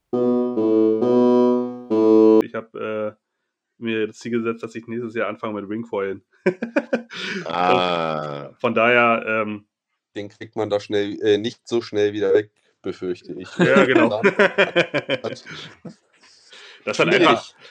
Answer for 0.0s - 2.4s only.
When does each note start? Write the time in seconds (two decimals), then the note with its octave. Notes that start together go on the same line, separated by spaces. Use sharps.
0.13 B2
0.56 A2
1.02 B2
1.90 A2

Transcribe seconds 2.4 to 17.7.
Ich habe äh, mir das Ziel gesetzt, dass ich nächstes Jahr anfange mit Ringfoilen. Ah, Von daher, ähm, Den kriegt man da schnell, äh, nicht so schnell wieder weg, befürchte ich. ja, genau. Das hat, einfach,